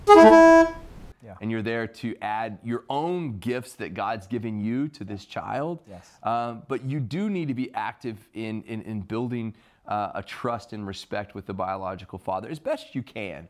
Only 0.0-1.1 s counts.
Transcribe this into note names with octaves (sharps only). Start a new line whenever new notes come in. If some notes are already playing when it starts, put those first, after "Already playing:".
G#4
E4
A3
E4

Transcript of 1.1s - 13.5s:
Yeah. And you're there to add your own gifts that God's given you to this child. Yes. Um, but you do need to be active in in, in building uh, a trust and respect with the biological father as best you can.